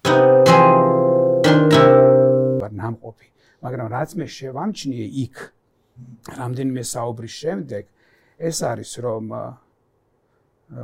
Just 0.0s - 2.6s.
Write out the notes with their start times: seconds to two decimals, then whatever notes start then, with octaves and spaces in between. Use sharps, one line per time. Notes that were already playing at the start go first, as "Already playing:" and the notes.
0.05 C3 B3 D#4
0.46 E3 F3 C4 G#4 D#5
1.44 D#3 D4 C6
1.71 C3 E4 A#5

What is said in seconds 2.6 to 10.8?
ვარ ნამყოფი მაგრამ რაც მე შევამჩნიე იქ რამდენიმე საუბრის შემდეგ ეს არის რომ